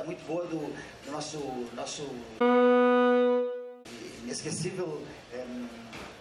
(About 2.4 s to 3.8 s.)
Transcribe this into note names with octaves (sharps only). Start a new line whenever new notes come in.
B3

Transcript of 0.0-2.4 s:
muito boa do, do nosso, nosso